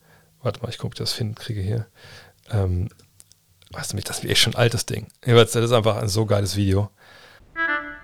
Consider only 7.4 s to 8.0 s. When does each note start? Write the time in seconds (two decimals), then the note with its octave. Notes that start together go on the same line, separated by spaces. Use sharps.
7.57 E4
7.68 D4